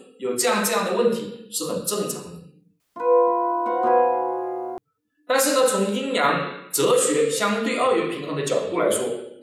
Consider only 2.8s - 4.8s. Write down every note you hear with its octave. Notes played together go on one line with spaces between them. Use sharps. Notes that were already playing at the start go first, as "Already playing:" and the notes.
F4 B4
D#4
F#4 C5 F5 F#5
B2 F5 G#5 B5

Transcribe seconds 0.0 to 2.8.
有这样这样的问题是很正常的。